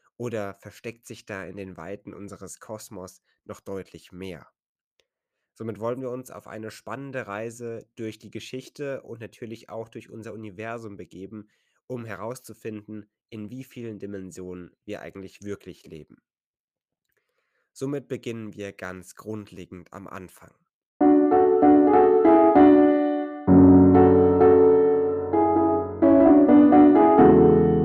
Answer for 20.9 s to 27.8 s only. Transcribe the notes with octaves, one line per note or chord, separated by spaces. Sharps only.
D4 F#4
F#4 A4
D4 F#4
G#4
F#4 A4
E4 G#4
D4 F#4
F#1 F#2 D3 F#3
F#4 A4
F#4 A4
E4 G#4
E4 G#4
C#4 E4
E4
D4 F#4
B3 D4
D4 F#4
E4 G#4
E2 C#3 E3 G#3 F#4 A4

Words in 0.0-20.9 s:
oder versteckt sich da in den Weiten unseres Kosmos noch deutlich mehr? Somit wollen wir uns auf eine spannende Reise durch die Geschichte und natürlich auch durch unser Universum begeben, um herauszufinden, in wie vielen Dimensionen wir eigentlich wirklich leben. Somit beginnen wir ganz grundlegend am Anfang.